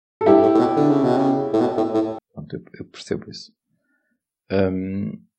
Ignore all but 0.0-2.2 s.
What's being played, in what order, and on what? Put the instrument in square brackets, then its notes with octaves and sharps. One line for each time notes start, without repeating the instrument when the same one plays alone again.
[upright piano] A4
[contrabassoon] G2 [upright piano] E4 G4
[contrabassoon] A2
A2
B2
D3
C#3
B2
C#3
A2
B2
A2
A2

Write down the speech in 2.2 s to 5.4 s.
Pronto, eu, eu percebo isso. Um,